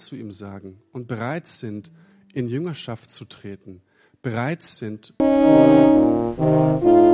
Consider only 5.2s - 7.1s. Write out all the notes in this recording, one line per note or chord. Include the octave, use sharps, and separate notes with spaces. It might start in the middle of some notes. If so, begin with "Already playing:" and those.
Already playing: C#4 D#4
C3 D#3
A#2
C3 D#3
A2 D#4 F4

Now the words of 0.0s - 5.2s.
zu ihm sagen und bereit sind, in Jüngerschaft zu treten, bereit sind,